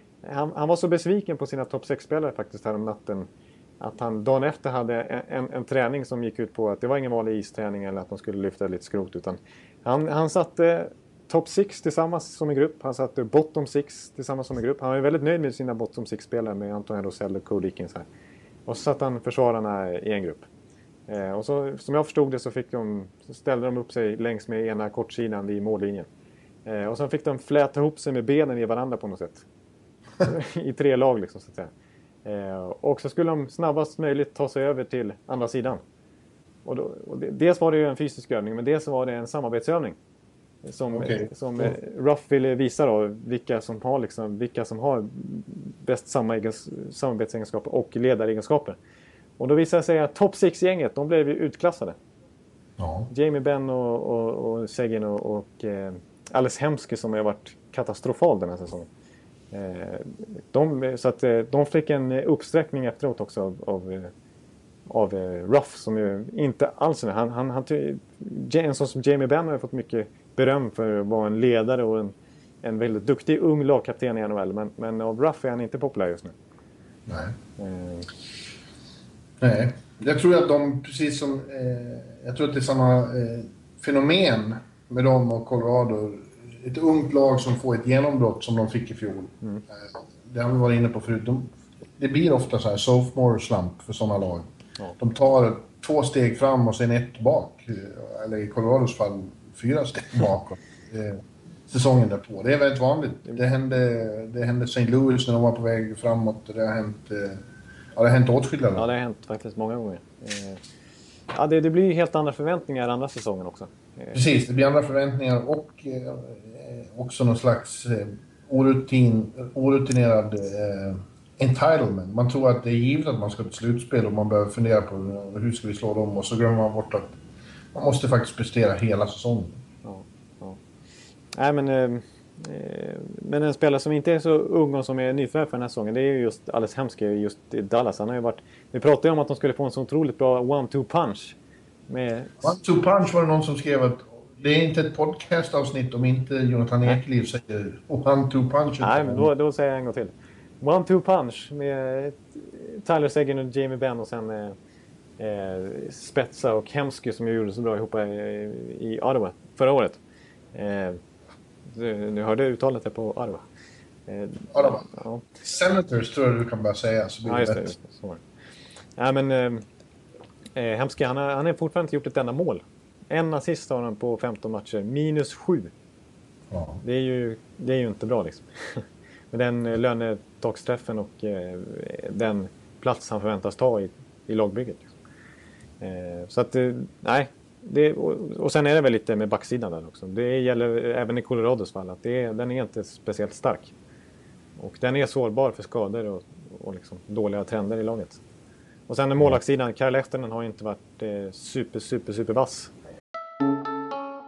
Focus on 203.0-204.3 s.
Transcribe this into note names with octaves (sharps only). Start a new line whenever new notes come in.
E5
C#3 A4
A4
C#4